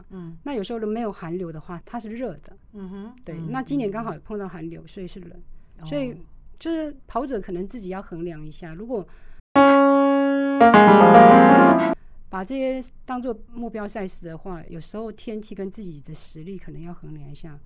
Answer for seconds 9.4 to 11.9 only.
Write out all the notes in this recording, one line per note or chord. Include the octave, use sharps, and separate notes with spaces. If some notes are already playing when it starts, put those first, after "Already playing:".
C#4
A#3
G#3
G3
F3
A#3
C4
C#4
F4
E4